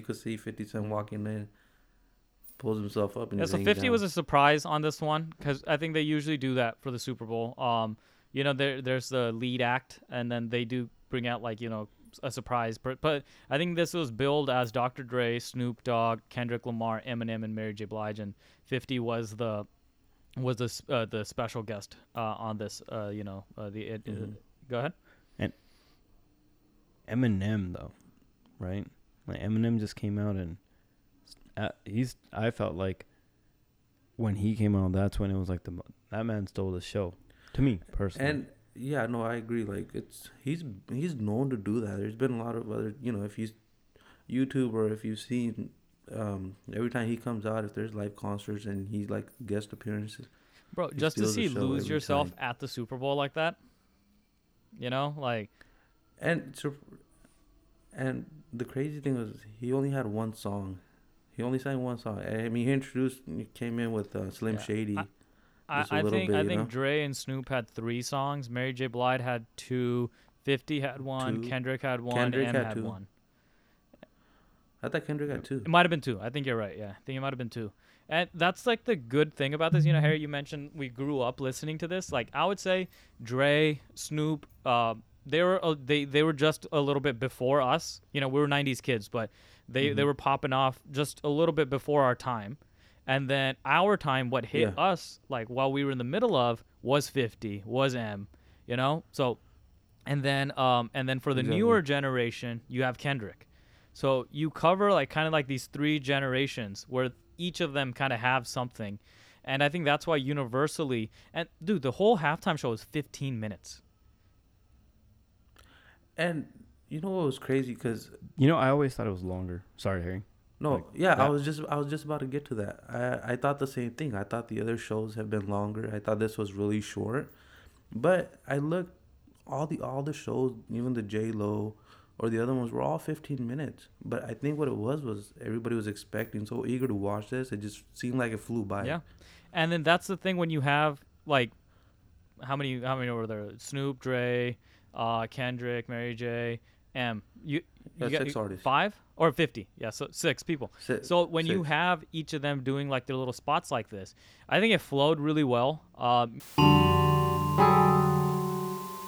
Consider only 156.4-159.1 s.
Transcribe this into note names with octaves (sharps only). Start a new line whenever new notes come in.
F2 D3 G3 F#4 A5 C6 F7
F#3 G3 G#4 A4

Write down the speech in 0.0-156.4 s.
could see 50 Cent walking in, pulls himself up, and Yeah, so 50 down. was a surprise on this one because I think they usually do that for the Super Bowl. Um, you know, there there's the lead act, and then they do bring out like you know a surprise. But, but I think this was billed as Dr. Dre, Snoop Dogg, Kendrick Lamar, Eminem, and Mary J. Blige, and 50 was the was the uh, the special guest uh, on this. Uh, you know, uh, the it, Mm-hmm. uh, go ahead. And Eminem though, right? Like Eminem just came out and uh, he's. I felt like when he came out, that's when it was like the that man stole the show. To me personally, And yeah, no, I agree. Like it's he's he's known to do that. There's been a lot of other, you know, if you YouTube or if you've seen um, every time he comes out, if there's live concerts and he's like guest appearances, Bro, just to see lose yourself time. at the Super Bowl like that, you know, like and so, and the crazy thing was he only had one song. He only sang one song. I mean, he introduced, he came in with uh, Slim Yeah. Shady. I- I, I think bit, I think know? Dre and Snoop had three songs. Mary J. Blige had two. Fifty had one. Two. Kendrick had one. Kendrick M had had one. I thought Kendrick had two. It might have been two. I think you're right. Yeah, I think it might have been two. And that's like the good thing about this. You know, Harry, you mentioned we grew up listening to this. Like I would say, Dre, Snoop, uh, they were uh, they they were just a little bit before us. You know, we were '90s kids, but they Mm-hmm. they were popping off just a little bit before our time. And then our time, what hit Yeah. us like while we were in the middle of was 50, was M. You know, so and then um and then for the Exactly. newer generation you have kendrick so you cover like kind of like these three generations where each of them kind of have something and i think that's why universally and dude the whole halftime show is 15 minutes And you know what was crazy? Because You know, I always thought it was longer. Sorry, Harry. no, Like, yeah, I was just I was just about to get to that. I I thought the same thing. I thought the other shows have been longer. I thought this was really short, but I looked all the all the shows, even the J Lo or the other ones, were all 15 minutes. But I think what it was was everybody was expecting, so eager to watch this. It just seemed like it flew by. yeah and then that's the thing when you have like how many how many were there snoop dre uh kendrick mary j m you, you got- six artists. five or 50 yeah so six people Si- So when you have each of them doing like their little spots like this, I think it flowed really well. Um,